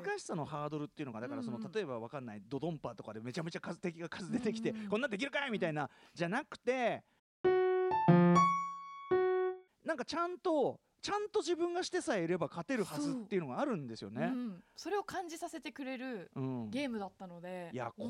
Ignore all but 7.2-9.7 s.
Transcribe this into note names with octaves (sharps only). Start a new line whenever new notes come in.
F#4
A5
F3
C#6
F#4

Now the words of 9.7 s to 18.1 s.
なんかちゃんとちゃんと自分がしてさえいれば勝てるはずっていうのがあるんですようね。ん、それを感じさせてくれるうん。ゲームだったので、いやこれは。